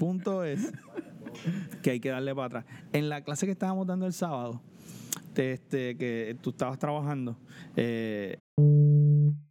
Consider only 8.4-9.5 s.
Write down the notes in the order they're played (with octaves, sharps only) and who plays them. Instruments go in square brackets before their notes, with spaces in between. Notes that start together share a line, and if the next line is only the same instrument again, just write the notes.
[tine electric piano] D3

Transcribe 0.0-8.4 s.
punto es que hay que darle para atrás. En la clase que estábamos dando el sábado, te- este, que tú estabas trabajando, eh,